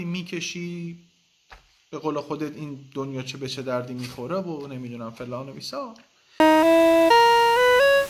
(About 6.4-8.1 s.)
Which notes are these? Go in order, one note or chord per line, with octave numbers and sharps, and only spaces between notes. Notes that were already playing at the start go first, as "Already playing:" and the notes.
Already playing: D#4
E4
A#4
B4
C#5